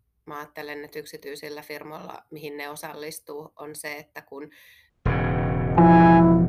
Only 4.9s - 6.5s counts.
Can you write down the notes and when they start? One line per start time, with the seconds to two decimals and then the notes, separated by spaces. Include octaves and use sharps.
5.05 E1 G#2 C#3
5.78 F3 E4 G#5